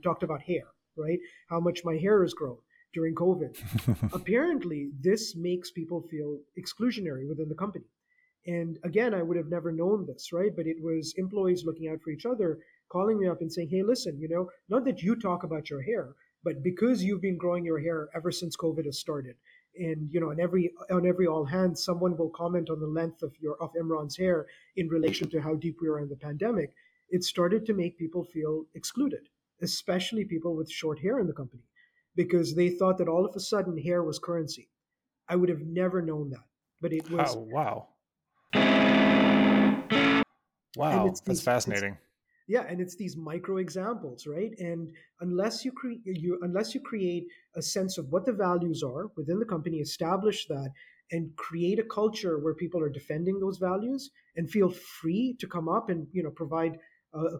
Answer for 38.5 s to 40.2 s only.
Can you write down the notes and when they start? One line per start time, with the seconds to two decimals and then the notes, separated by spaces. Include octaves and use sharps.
38.55 G#3 C4 C#4 E4
39.92 A3 C#4